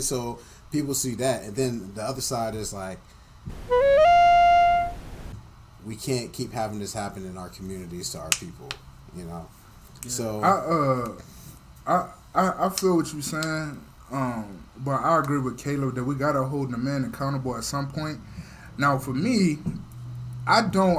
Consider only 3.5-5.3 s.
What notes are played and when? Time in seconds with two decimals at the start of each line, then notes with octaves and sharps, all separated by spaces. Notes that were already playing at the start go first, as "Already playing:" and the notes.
3.71 B4
3.81 C#5
3.98 D#5
4.05 F5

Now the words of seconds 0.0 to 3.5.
So people see that, and then the other side is like,